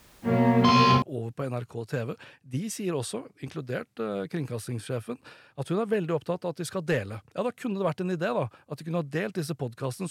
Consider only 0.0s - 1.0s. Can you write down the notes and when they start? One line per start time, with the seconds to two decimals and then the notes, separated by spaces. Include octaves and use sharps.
0.25 B2 F#3 A#3
0.64 C2 C6